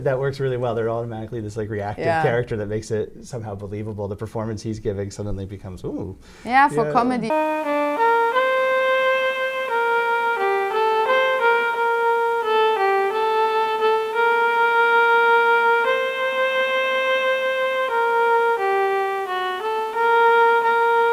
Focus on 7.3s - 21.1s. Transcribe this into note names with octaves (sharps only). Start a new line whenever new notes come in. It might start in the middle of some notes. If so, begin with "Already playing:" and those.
Already playing: D#4
D4
A#4
C5
A#4
G4
A4
C5
A#4
A#4
A4
G4
A4
A4
A#4
C5
A#4
G4
F#4
A4
A#4
A#4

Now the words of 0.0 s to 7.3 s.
that works really well. They're automatically this like reactive Yeah. character that makes it somehow believable. The performance he's giving suddenly becomes ooh. Yeah, for comedy,